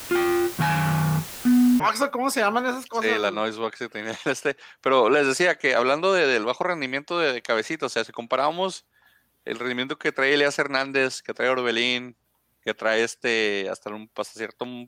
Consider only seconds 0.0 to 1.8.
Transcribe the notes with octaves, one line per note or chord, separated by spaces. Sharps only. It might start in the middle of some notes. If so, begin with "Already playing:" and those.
F4 G5
F#2 D#3 F5 G#5
B3